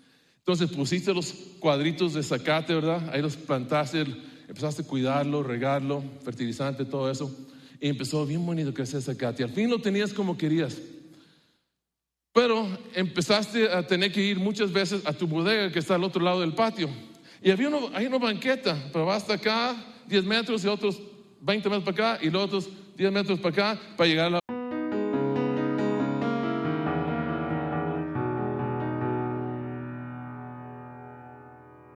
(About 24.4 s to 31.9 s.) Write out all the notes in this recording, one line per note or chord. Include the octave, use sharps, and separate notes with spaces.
B3
D#4
G#3
C#3
B3
D#4
G#3
C#3
A#3
E4
D#3
E2
A#3
E4
D#3
E2
D#4
B2
G#3
B2
D#4
B2